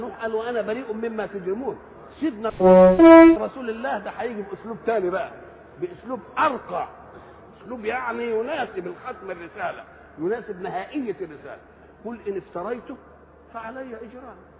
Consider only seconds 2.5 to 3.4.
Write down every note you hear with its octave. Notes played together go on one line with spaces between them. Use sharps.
F#3
E4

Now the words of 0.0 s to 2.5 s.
نوح قال وأنا بريء مما تجرمون. سيدنا